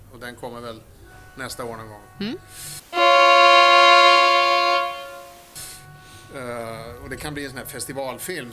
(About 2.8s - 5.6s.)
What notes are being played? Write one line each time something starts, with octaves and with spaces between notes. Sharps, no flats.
F4 C#5